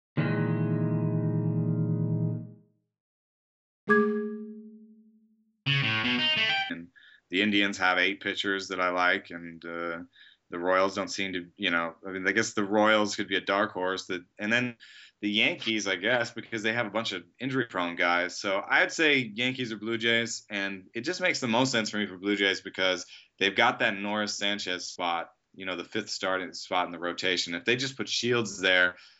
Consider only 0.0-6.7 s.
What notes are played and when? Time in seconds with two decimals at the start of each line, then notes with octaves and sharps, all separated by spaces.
0.17 A#2 D#3 E3 F#3 G#3
3.87 G#3 A3 G#4 D6 G#6
5.67 C#3
5.83 A2
6.04 B2
6.19 D#4
6.37 A3
6.50 G5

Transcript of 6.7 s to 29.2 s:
and the Indians have eight pitchers that I like, and uh, the Royals don't seem to, you know, I mean, I guess the Royals could be a dark horse that, and then the Yankees, I guess, because they have a bunch of injury prone guys. So I'd say Yankees or Blue Jays, and it just makes the most sense for me for Blue Jays because they've got that Norris Sanchez spot you know the fifth starting spot in the rotation. If they just put Shields there,